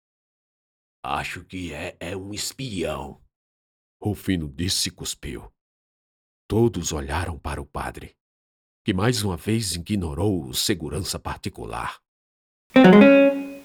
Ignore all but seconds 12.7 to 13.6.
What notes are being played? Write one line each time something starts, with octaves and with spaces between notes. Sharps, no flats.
C4
F#3
G#3
C#4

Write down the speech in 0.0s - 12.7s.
Acho que é, é um espião, Rufino disse e cuspiu. Todos olharam para o padre que mais uma vez ignorou o segurança particular.